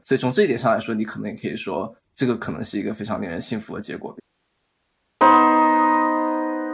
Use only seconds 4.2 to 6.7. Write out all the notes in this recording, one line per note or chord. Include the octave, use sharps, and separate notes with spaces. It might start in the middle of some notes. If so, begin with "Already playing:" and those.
B3 D#4 C5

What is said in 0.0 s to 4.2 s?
所以从这一点上来说，你可能也可以说这个可能是一个非常令人信服的结果。